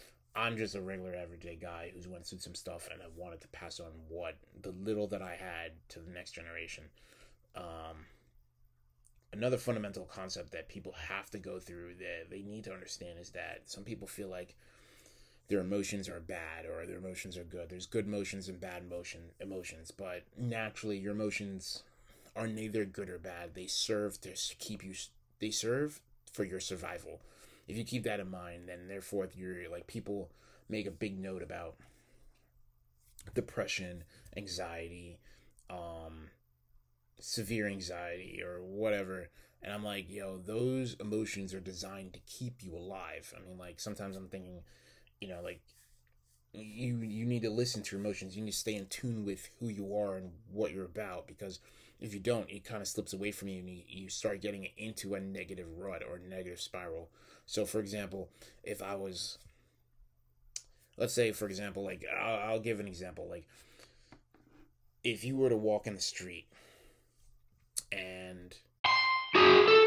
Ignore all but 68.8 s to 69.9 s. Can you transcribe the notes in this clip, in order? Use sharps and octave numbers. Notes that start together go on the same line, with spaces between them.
C6
F#4 G#4
A4